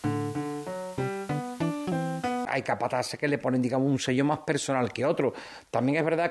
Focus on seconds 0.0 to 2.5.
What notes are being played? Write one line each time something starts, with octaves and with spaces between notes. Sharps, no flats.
A2 D3
D3
F#3
C3 G3
D3 B3
E3 D4
F#3
E3 C4
B3